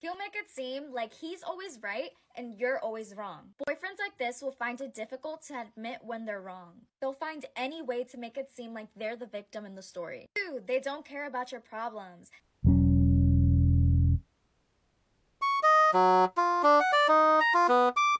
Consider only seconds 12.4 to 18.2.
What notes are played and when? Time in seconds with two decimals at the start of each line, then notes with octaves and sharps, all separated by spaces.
12.64 E1 F#3 C#4
15.42 C#6
15.63 D#5
15.94 F#3
16.37 F4
16.63 D4
16.80 F#5
16.92 D5
17.08 D#4
17.41 A#5
17.54 F4
17.69 B3
17.97 D6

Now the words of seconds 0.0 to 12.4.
He'll make it seem like he's always right and you're always wrong. Boyfriends like this will find it difficult to admit when they're wrong. They'll find any way to make it seem like they're the victim in the story. Two, they don't care about your problems.